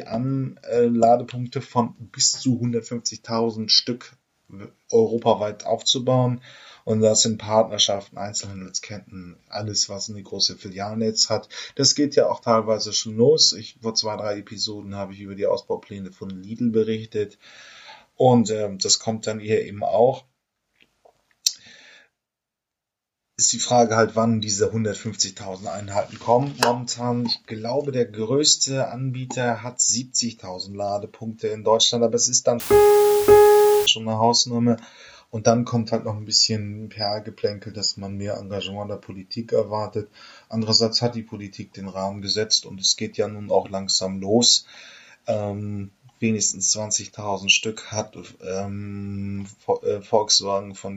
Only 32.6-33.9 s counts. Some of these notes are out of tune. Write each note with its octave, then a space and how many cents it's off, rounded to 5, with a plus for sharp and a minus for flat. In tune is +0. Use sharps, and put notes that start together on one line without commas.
G#4 -5
G#4 +5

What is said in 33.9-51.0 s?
schon eine Hausnummer. Und dann kommt halt noch ein bisschen PR-Geplänkel, dass man mehr Engagement der Politik erwartet. Andererseits hat die Politik den Rahmen gesetzt und es geht ja nun auch langsam los. Ähm, wenigstens 20.000 Stück hat ähm, äh, Volkswagen von